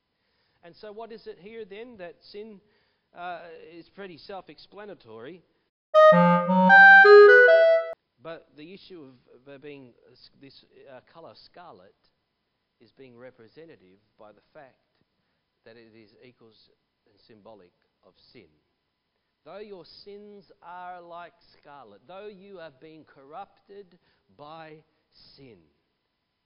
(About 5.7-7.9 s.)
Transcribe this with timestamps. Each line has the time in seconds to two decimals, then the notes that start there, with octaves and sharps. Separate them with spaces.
5.94 D#5
6.12 F3
6.48 F#3
6.69 G5
7.05 G#4
7.28 B4
7.48 E5